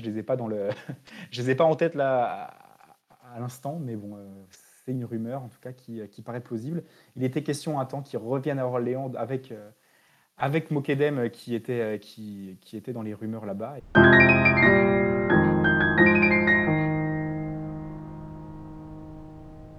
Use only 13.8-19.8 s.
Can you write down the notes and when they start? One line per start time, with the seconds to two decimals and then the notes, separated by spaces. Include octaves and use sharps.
13.95 F2 C3 F3 G#3 G6
14.04 G#6
14.13 A#6
14.20 D7
14.29 D#7
14.45 D7
14.57 C7
14.62 A#2 G3 A#6
15.29 F2 D#3 G#3 G#6
15.64 G6
15.80 G#6
15.97 G#2 F3 G#3 A#6
16.06 D7
16.15 D#7
16.22 D7
16.31 C7
16.47 A#6
16.67 D#3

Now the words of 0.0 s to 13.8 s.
Je les le, les ai pas en tête là à, à l'instant, mais bon, une rumeur, en tout cas, qui, qui, paraît plausible. Il était question un temps qu'il revienne à Orléans avec, euh, avec Mokedem euh, qui était, euh, qui, qui, était dans les rumeurs là-bas.